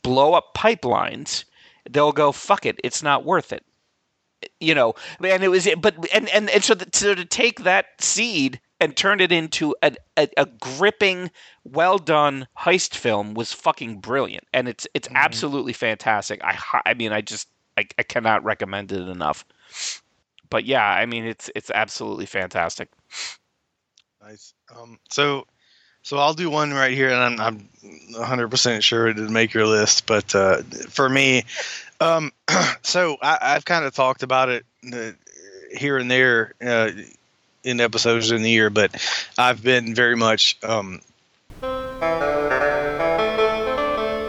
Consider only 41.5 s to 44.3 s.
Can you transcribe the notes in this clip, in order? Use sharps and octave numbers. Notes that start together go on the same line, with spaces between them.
C4
E3
D3
C3
D3
E3
A3
A3
C4
D4
A3